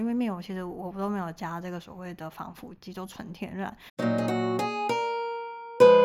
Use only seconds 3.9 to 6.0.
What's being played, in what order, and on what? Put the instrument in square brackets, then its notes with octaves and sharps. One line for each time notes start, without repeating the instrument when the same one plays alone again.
[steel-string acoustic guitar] A#2 F#3 D#4
G#4
F#4
G#4
A#4
F3 G#3 B4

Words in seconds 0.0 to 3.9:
因为面油其实我都没有加这个所谓的防腐剂，就纯天然。